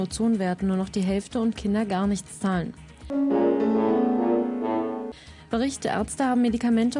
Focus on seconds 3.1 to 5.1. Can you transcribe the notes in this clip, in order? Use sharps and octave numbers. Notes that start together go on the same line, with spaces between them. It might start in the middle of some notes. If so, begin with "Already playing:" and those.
Already playing: C#4 D4
A#2 G#3
A3
A2
B3
A#2
A2